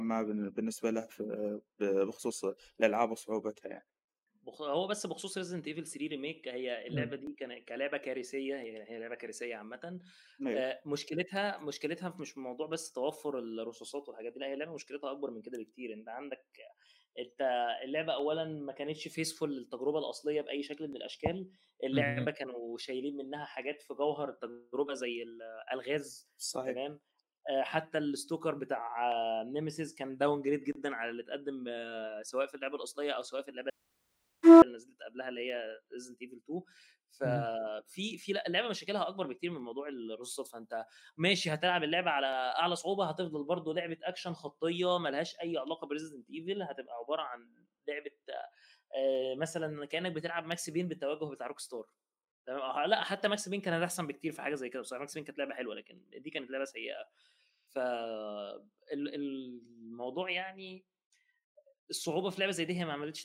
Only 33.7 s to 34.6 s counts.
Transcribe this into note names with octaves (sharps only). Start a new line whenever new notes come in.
E4